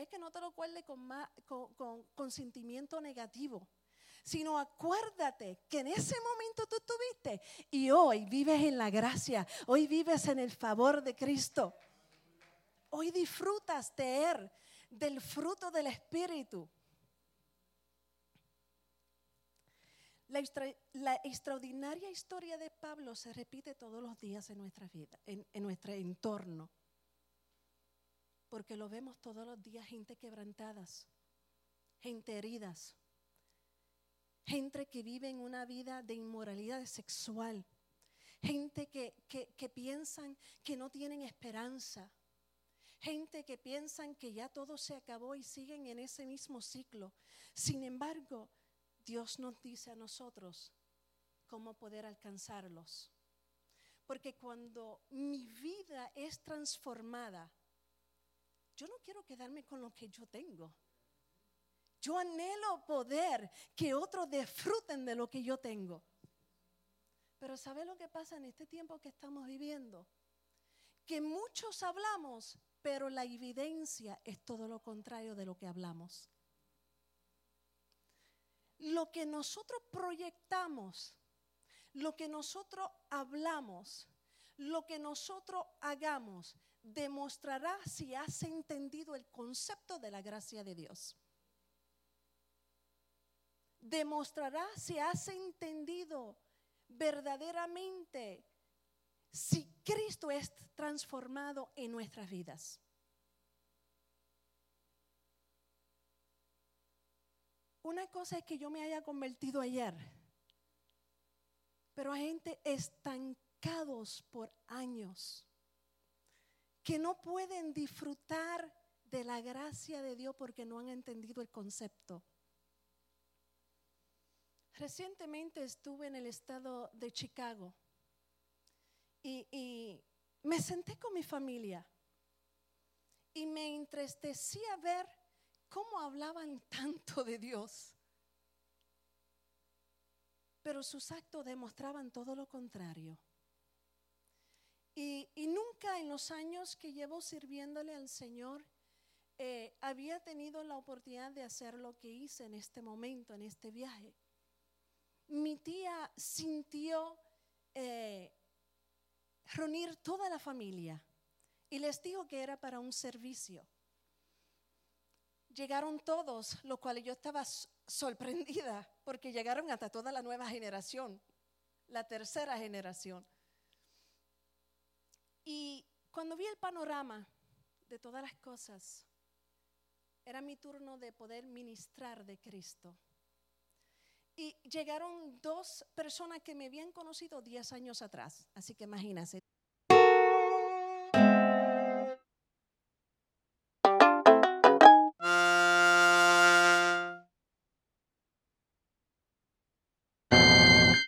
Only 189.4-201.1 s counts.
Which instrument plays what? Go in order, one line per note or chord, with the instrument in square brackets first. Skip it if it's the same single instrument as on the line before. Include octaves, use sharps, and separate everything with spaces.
[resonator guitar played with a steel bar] F#4 [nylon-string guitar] A4 A#4
[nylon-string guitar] G#3 B3 E5 [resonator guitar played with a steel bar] C4
[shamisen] G3
D4 F4
A3 C4 E4
F#4
C#3 F#3 B4
D#4 G5 G#5
[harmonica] F3 F5
[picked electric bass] A1 F2 B2 [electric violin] G6 C7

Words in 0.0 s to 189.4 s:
es que no te lo acuerdes con, con, sentimiento negativo, sino acuérdate que en ese momento tú estuviste y hoy vives en la gracia, hoy vives en el favor de Cristo. Hoy disfrutas Él, del fruto del Espíritu. La, extraordinaria historia de Pablo se repite todos los días en nuestra vida, en, en nuestro entorno. Porque lo vemos todos los días, gente quebrantadas, gente heridas, gente que vive en una vida de inmoralidad sexual, gente que, que, que piensan que no tienen esperanza, gente que piensan que ya todo se acabó y siguen en ese mismo ciclo. Sin embargo, Dios nos dice a nosotros cómo poder alcanzarlos. Porque cuando mi vida es transformada, yo no quiero quedarme con lo que yo tengo. Yo anhelo poder que otros disfruten de lo que yo tengo. Pero ¿sabe lo que pasa en este tiempo que estamos viviendo? Que muchos hablamos, pero la evidencia es todo lo contrario de lo que hablamos lo que nosotros proyectamos, lo que nosotros hablamos, lo que nosotros hagamos, demostrará si has entendido el concepto de la gracia de Dios. Demostrará si has entendido verdaderamente si Cristo es transformado en nuestras vidas. Una cosa es que yo me haya convertido ayer, pero hay gente estancados por años que no pueden disfrutar de la gracia de Dios porque no han entendido el concepto. Recientemente estuve en el estado de Chicago y, y me senté con mi familia y me entristecía ver cómo hablaban tanto de Dios. Pero sus actos demostraban todo lo contrario. Y, nunca en los años que llevo sirviéndole al Señor eh, había tenido la oportunidad de hacer lo que hice en este momento, en este viaje. mi tía sintió eh, reunir toda la familia y les dijo que era para un servicio. Llegaron todos, lo cual yo estaba sorprendida porque llegaron hasta toda la nueva generación, la tercera generación. Y cuando vi el panorama de todas las cosas, era mi turno de poder ministrar de Cristo. Y llegaron dos personas que me habían conocido 10 años atrás. Así que imagínense,